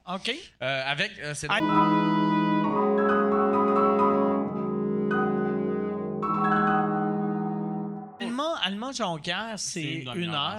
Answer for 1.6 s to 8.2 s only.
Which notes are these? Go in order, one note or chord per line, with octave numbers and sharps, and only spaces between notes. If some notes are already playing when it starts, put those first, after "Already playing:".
Already playing: E3 G#3 D#4 G#4 B4
E6
B5 D#6
F#2 C#3 G#3 A#5 C#6
B5 D#6
E6 G#6
D#6 F#6
C#6 E6
B5 D#6
D#6
C#6 E6
B5 D#6
F#2 D#3 G#3
D#6 F#6
E3 G#3 D#4 C#6 E6
C#6 E6
E6 G#6
F#6
E6 G#6
D#6 F#6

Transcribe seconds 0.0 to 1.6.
OK. Euh, avec, euh, c'est drôle.